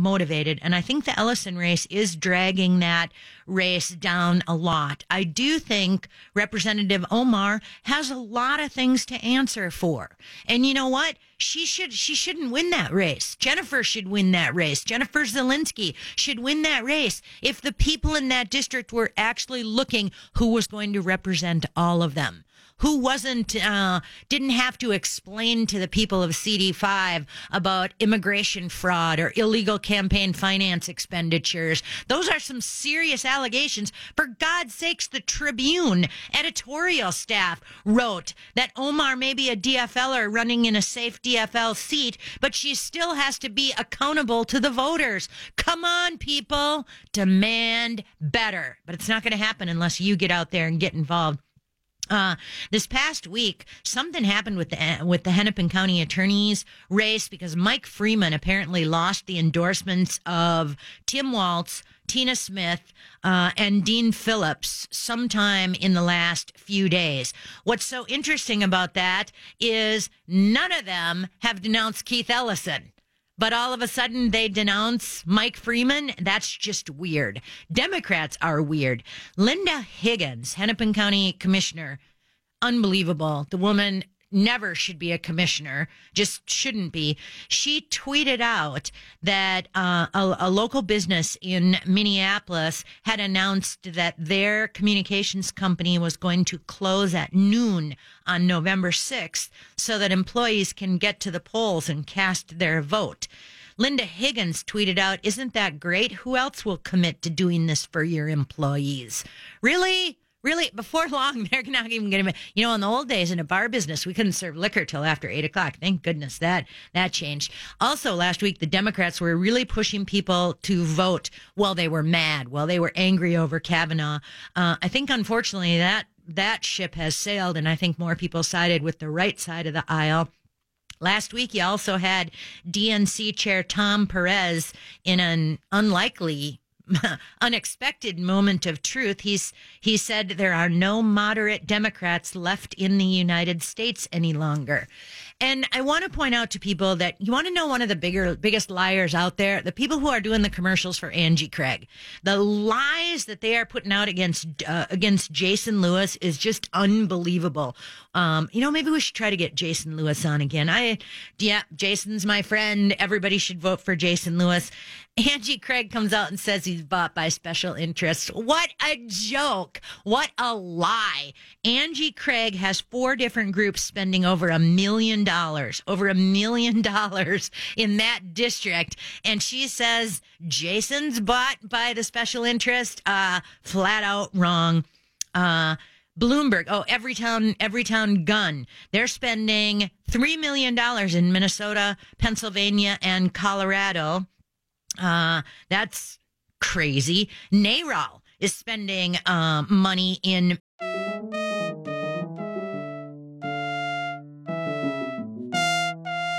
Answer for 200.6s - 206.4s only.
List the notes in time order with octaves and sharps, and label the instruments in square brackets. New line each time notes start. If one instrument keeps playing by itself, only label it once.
[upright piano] F#3 [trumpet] E5
[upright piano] G3
G#3
A3
[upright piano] A3 [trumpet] D#5
[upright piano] G#3
E3
D#3
[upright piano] D3 [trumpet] D#5
[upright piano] D#3
F3
E3
[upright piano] G#3 [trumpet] E5
[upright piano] G3
D3
[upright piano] D3 [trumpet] F5
[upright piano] E3 [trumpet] E5
[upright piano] D3
C#3
C3
A2
B2
[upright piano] E3 [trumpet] F5
[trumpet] F5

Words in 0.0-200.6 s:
motivated. And i think the ellison race is dragging that race down a lot. I do think representative omar has a lot of things to answer for. And you know what she should she shouldn't win that race. Jennifer should win that race. Jennifer Zielinski should win that race if the people in that district were actually looking who was going to represent all of them who wasn't uh, didn't have to explain to the people of CD5 about immigration fraud or illegal campaign finance expenditures. Those are some serious allegations. For God's sakes, the Tribune editorial staff wrote that Omar may be a DFLer running in a safe DFL seat, but she still has to be accountable to the voters. Come on, people, demand better. But it's not going to happen unless you get out there and get involved. Uh, this past week, something happened with the with the Hennepin County Attorney's race because Mike Freeman apparently lost the endorsements of Tim Walz, Tina Smith, uh, and Dean Phillips sometime in the last few days. What's so interesting about that is none of them have denounced Keith Ellison but all of a sudden they denounce Mike Freeman. That's just weird. Democrats are weird. Linda Higgins, Hennepin County Commissioner, unbelievable. The woman never should be a commissioner, just shouldn't be. She tweeted out that uh, a, a, local business in Minneapolis had announced that their communications company was going to close at noon on November 6th so that employees can get to the polls and cast their vote. Linda Higgins tweeted out, Isn't that great? Who else will commit to doing this for your employees? Really? Really before long they're not even going to you know in the old days in a bar business we couldn't serve liquor till after eight o'clock. Thank goodness that that changed. Also last week the democrats were really pushing people to vote while they were mad while they were angry over kavanaugh. Uh, i think unfortunately that that ship has sailed, and I think more people sided with the right side of the aisle. Last week, you also had DNC Chair Tom Perez in an unlikely unexpected moment of truth. He's he said there are no moderate Democrats left in the United States any longer. And I want to point out to people that you want to know one of the bigger biggest liars out there, the people who are doing the commercials for Angie Craig. The lies that they are putting out against uh, against Jason Lewis is just unbelievable. Um, you know, maybe we should try to get Jason Lewis on again. I yeah, Jason's my friend. Everybody should vote for Jason Lewis. Angie Craig comes out and says he's bought by special interests. What a joke. What a lie. Angie Craig has four different groups spending over a million dollars, over a million dollars in that district. And she says Jason's bought by the special interest. Uh, flat out wrong. Uh, Bloomberg, oh, Everytown, every town gun. They're spending $3 million in Minnesota, Pennsylvania, and Colorado. Uh, that's crazy. NARAL is spending um, money in